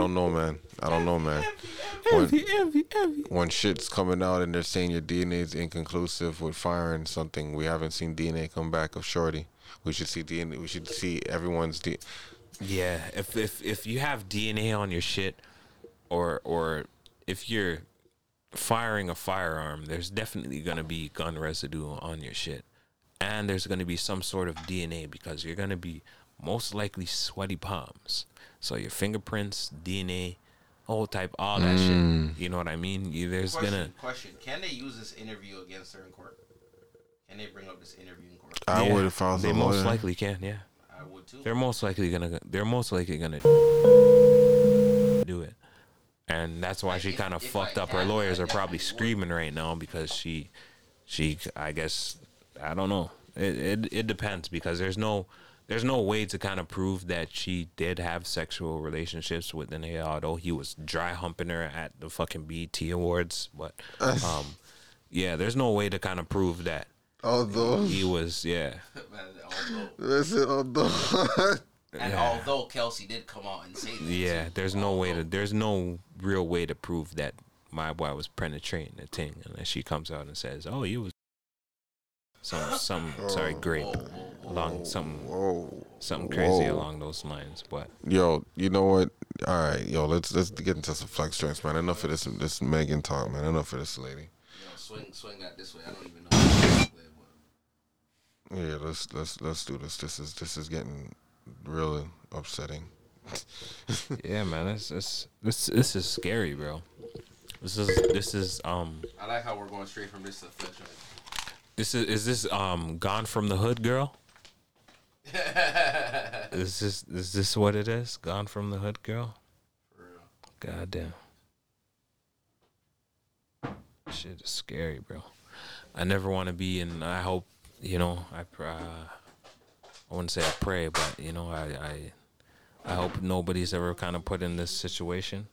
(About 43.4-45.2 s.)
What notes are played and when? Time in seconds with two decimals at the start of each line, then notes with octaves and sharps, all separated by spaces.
43.45 D3 A#4
43.84 G#3 B4
44.24 D3
44.64 G#3
45.03 D3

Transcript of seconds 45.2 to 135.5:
do it, and that's why Like, she kind of fucked I up. Her lawyers are probably screaming right now because she, she. I guess I don't know. It it, it depends because there's no. There's no way to kind of prove that she did have sexual relationships with the nigga, although he was dry humping her at the fucking BET Awards. But, um, yeah, there's no way to kind of prove that Although, he was, yeah, Man, although, listen, although. and Yeah. although Kelsey did come out and say that, Yeah, there's no way to. There's no real way to prove that my boy was penetrating the thing unless she comes out and says, "Oh, you was some some sorry oh, great along some something crazy Whoa. along those lines." But Yo, you know what? All right, yo, let's let's get into some flex drinks, man. Enough of this this Megan talk, man. Enough of this lady. you know, swing swing that this way. I don't even know. how to play, but- Yeah, let's let's let's do this. This is this is getting really upsetting. yeah, man, this this this this is scary, bro. This is this is um I like how we're going straight from this to flex right. this is is this um gone from the hood girl? is this is this what it is? Gone from the hood girl? For real. God damn. Shit is scary, bro. I never want to be in. I hope you know. I uh, I wouldn't say I pray, but you know, I I I hope nobody's ever kind of put in this situation.